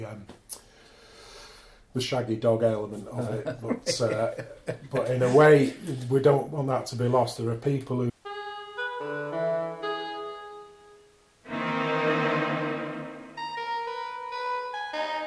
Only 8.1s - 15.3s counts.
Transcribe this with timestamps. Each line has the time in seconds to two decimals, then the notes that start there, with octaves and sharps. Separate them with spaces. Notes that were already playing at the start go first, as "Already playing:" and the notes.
8.25 G#4
8.78 B4
9.00 D3
9.32 E3
9.82 G#4
11.48 D#3 E3 A#3 C4 D#4
13.37 A#5
13.57 A#4
13.87 B4
14.32 B4
14.73 G#5
14.93 D#4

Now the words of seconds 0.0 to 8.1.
Um, the shaggy dog element of it, but uh, but in a way, we don't want that to be lost. There are people who